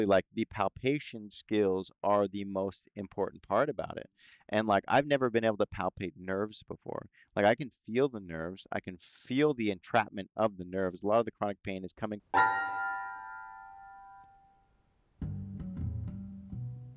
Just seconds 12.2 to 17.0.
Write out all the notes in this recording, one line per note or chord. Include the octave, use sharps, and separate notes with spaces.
G5 A5 B5 F6 A#6
G2 D3
F#3
E2 A2
G3
B2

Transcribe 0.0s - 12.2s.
like the palpation skills are the most important part about it. And like i've never been able to palpate nerves before. Like i can feel the nerves. I can feel the entrapment of the nerves. A lot of the chronic pain is coming